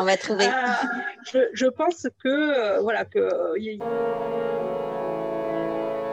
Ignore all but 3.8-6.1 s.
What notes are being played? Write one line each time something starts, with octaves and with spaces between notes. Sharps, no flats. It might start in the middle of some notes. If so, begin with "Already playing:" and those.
Already playing: C#3 E3 A3 A#3 A#4
A#3 A#4
F#3 F#4
E3 E4
E3 E4